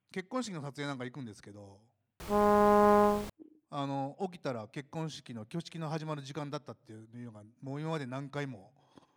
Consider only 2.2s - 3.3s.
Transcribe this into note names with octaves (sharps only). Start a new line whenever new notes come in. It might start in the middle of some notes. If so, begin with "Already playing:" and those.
G#3